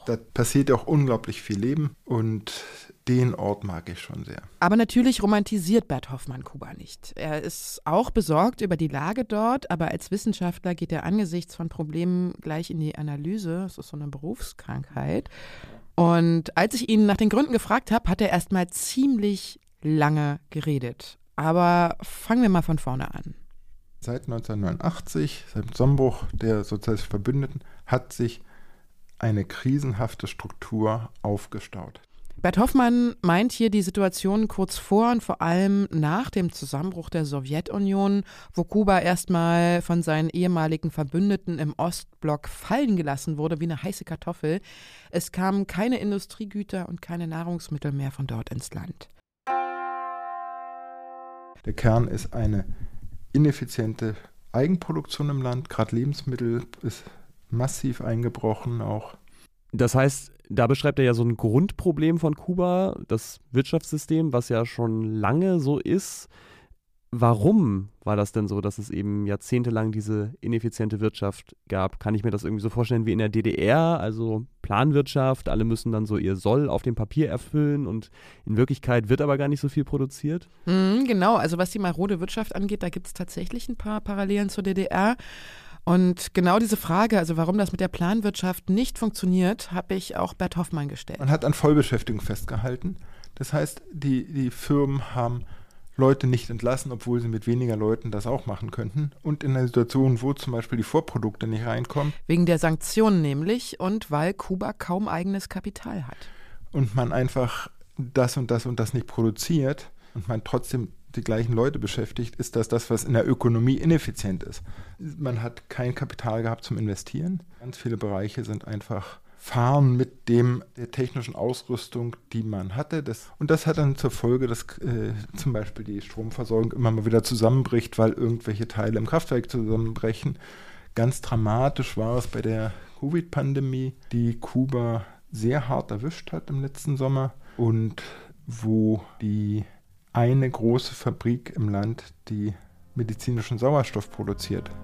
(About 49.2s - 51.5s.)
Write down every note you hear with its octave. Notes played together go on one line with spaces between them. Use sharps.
C4 F4